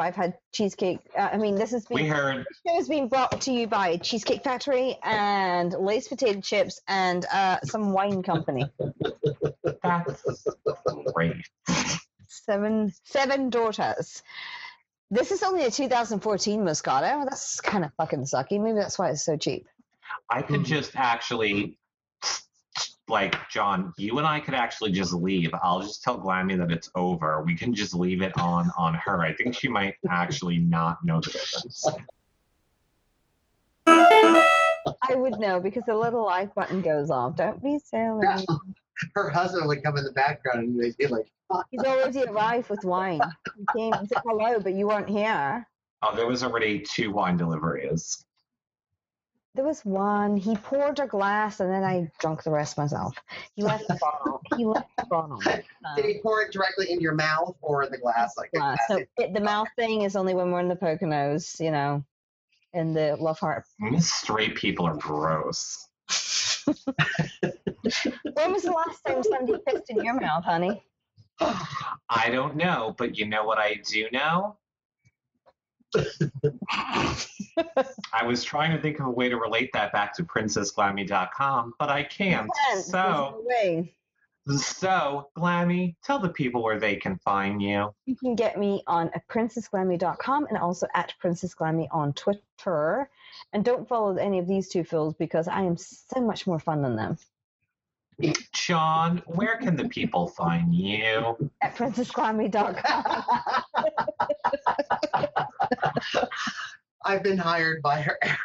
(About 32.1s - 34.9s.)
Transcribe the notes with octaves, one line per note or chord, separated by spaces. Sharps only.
E4
F5
A4
E4
E5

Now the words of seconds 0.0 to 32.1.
I've had cheesecake. Uh, I mean, this has been We heard show has been brought to you by Cheesecake Factory and Lay's potato chips and uh, some wine company. that's great. Seven seven daughters. This is only a 2014 Moscato. That's kind of fucking sucky. Maybe that's why it's so cheap. I could just actually, like, John, you and I could actually just leave. I'll just tell Glammy that it's over. We can just leave it on on her. I think she might actually not know the difference.